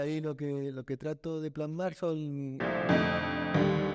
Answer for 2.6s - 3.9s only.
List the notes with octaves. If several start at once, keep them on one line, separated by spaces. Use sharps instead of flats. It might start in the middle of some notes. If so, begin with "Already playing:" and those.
Already playing: C2 A#2 F3 A3 D4
F2 D3 A3 D#4
D#2 D3 G3